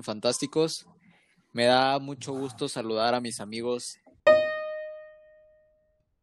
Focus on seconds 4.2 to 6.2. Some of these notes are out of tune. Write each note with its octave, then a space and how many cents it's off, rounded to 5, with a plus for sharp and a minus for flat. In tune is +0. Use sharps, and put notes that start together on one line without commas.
D#5 -15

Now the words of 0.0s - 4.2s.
Infantásticos. Me da mucho gusto saludar a mis amigos,